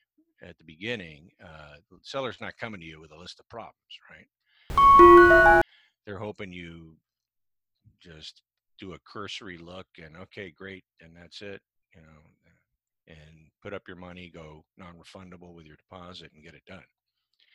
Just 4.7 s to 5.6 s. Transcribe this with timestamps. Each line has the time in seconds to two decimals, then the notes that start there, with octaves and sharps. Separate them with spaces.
4.78 C#6
4.99 F4
5.17 F#6
5.30 E5
5.46 G#5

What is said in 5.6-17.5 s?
They're hoping you just do a cursory look and okay, great, and that's it, you know, and put up your money, go non-refundable with your deposit, and get it done.